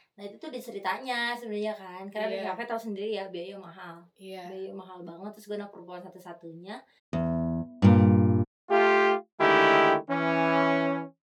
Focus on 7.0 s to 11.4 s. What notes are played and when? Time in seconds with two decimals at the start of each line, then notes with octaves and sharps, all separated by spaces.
7.13 E2
7.82 G2 A#2
8.70 A3 F4 G4
9.40 D3 D#3 G#3 A3 E4 G4
10.10 E3 C#4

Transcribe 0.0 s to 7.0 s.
Nah itu tuh diceritanya sebenarnya kan karena di Iya. kafe tahu sendiri ya biaya mahal. Iya. Biaya mahal banget terus gue anak perempuan satu-satunya.